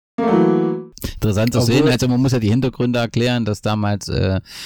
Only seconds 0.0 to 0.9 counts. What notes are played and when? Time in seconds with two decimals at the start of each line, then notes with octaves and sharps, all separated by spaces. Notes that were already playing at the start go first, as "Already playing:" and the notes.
0.18 A#3
0.23 A3
0.28 F#3
0.33 E3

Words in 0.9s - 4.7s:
interessant zu sehen. Also man muss ja die Hintergründe erklären, dass damals äh,